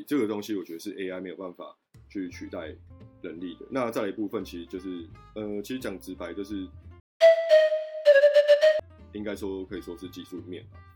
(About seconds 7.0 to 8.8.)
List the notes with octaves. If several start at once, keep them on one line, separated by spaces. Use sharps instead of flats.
E5
D#5
D5
C#5
D5
D5
D5
D#5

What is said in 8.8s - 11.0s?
应该说可以说是技术面吧。